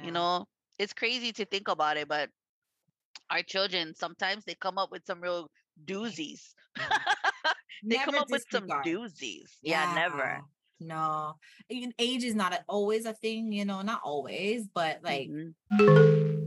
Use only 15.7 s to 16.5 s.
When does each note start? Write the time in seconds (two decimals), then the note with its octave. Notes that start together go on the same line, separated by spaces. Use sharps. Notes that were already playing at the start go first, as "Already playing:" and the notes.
Already playing: G#3
15.79 G#4
15.88 D#3
15.96 A4